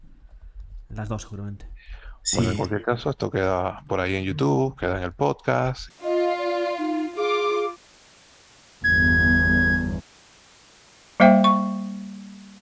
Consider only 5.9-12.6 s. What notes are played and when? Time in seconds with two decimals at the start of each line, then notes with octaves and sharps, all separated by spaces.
6.04 F4 D#5
6.39 D5
6.78 D#4
7.17 F4 G#4 D6
8.84 G1 E2 G#6
11.20 G3 A#3 C5 E5 G5
11.44 C#6